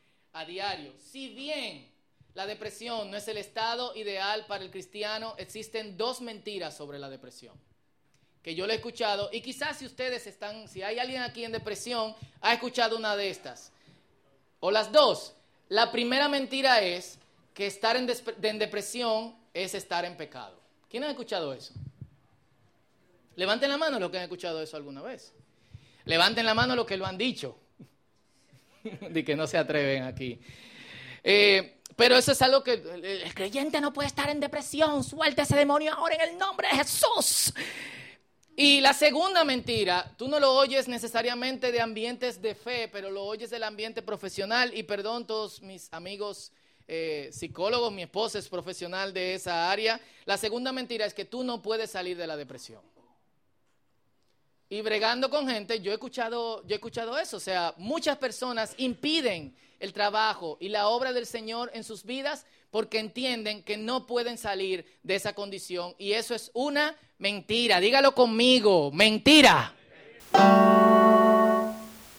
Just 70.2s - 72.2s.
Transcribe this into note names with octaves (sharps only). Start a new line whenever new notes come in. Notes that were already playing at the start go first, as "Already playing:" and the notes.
G3 A3 F#4 G4